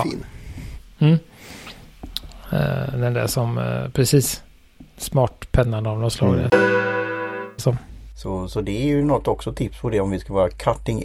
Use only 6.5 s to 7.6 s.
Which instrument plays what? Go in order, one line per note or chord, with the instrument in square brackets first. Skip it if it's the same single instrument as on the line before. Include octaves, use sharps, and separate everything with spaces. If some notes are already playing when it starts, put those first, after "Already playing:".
[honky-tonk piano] A2 G3 B4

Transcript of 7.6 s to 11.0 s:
Som. Så, så det är ju något också tips på det om vi ska vara cutting